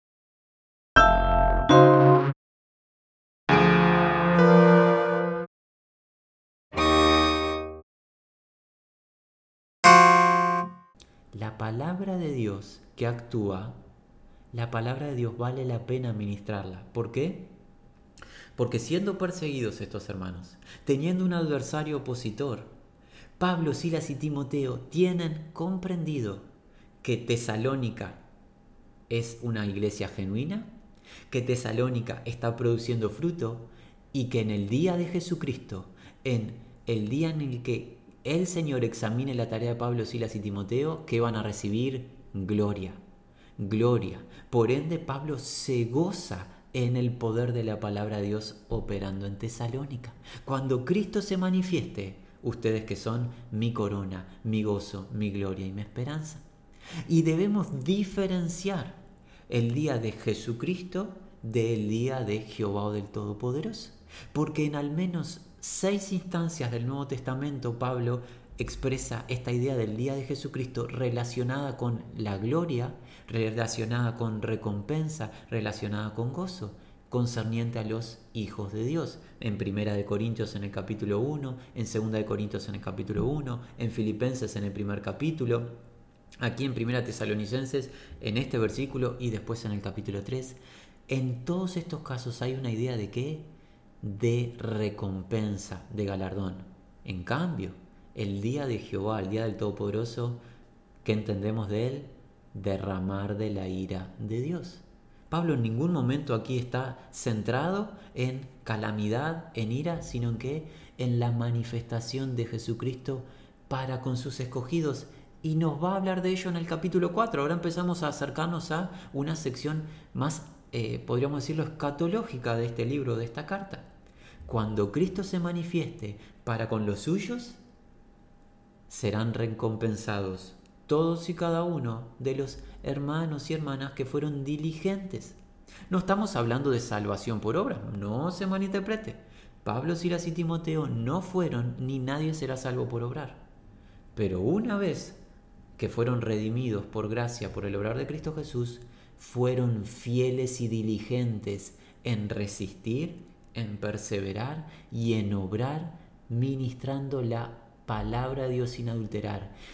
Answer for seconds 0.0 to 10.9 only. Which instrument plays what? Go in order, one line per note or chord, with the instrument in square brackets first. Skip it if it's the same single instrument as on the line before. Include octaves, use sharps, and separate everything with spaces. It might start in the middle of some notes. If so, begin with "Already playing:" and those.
[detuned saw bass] F1 [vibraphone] E5 F5 A5 [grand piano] E6 G6
[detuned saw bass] C#3 [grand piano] D#4 C5 [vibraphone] F#4 F5 C6
[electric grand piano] D2 G#4 D7 [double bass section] F3
[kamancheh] A#4 D5 [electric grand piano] B4
[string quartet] D#2 D#4 G4 C#6 D#6
[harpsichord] F3 F#4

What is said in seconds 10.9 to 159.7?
La palabra de Dios que actúa, la palabra de Dios vale la pena ministrarla. ¿Por qué? Porque siendo perseguidos estos hermanos, teniendo un adversario opositor, Pablo, Silas y Timoteo tienen comprendido que Tesalónica es una iglesia genuina, que Tesalónica está produciendo fruto y que en el día de Jesucristo, en el día en el que el Señor examine la tarea de Pablo, Silas y Timoteo, que van a recibir gloria, gloria. Por ende, Pablo se goza en el poder de la palabra de Dios operando en Tesalónica. Cuando Cristo se manifieste, ustedes que son mi corona, mi gozo, mi gloria y mi esperanza. Y debemos diferenciar el día de Jesucristo del día de Jehová del Todopoderoso. Porque en al menos seis instancias del Nuevo Testamento Pablo expresa esta idea del día de Jesucristo relacionada con la gloria, relacionada con recompensa, relacionada con gozo, concerniente a los hijos de Dios. En Primera de Corintios en el capítulo 1, en Segunda de Corintios en el capítulo 1, en Filipenses en el primer capítulo, aquí en Primera Tesalonicenses en este versículo y después en el capítulo 3. En todos estos casos hay una idea de qué? de recompensa, de galardón. En cambio, el día de Jehová, el día del Todopoderoso, ¿qué entendemos de él? Derramar de la ira de Dios. Pablo en ningún momento aquí está centrado en calamidad, en ira, sino en que en la manifestación de Jesucristo para con sus escogidos. Y nos va a hablar de ello en el capítulo 4. Ahora empezamos a acercarnos a una sección más, eh, podríamos decirlo, escatológica de este libro, de esta carta cuando Cristo se manifieste para con los suyos, serán recompensados todos y cada uno de los hermanos y hermanas que fueron diligentes. No estamos hablando de salvación por obra, no se malinterprete. Pablo, Silas y Timoteo no fueron ni nadie será salvo por obrar. Pero una vez que fueron redimidos por gracia por el obrar de Cristo Jesús, fueron fieles y diligentes en resistir en perseverar y en obrar ministrando la palabra de Dios sin adulterar.